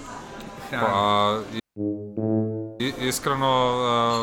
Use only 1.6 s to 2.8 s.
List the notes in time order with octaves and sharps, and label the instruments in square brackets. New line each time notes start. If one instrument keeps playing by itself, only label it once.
[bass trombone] G#2
A2